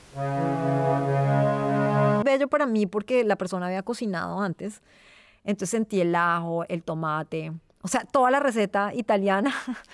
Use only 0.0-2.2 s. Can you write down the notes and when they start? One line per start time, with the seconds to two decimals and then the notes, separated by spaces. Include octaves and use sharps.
0.14 C#3
0.37 E3
0.58 C#3
0.81 C#3
1.02 C#3
1.24 G#3
1.46 C#3
1.69 G#3
1.90 C#3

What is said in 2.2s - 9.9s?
bello para mí porque la persona había cocinado antes. Entonces sentí el ajo, el tomate. O sea, toda la receta italiana